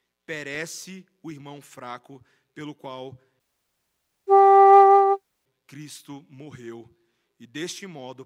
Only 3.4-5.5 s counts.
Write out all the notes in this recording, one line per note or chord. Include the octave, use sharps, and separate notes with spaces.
G4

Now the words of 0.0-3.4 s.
perece o irmão fraco pelo qual